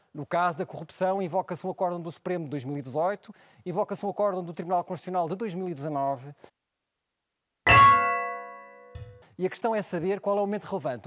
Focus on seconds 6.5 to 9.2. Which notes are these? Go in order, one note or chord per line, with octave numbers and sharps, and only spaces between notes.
B4 C#5 F5 B6 E7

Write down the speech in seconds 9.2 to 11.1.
e a questão é saber qual é o momento relevante.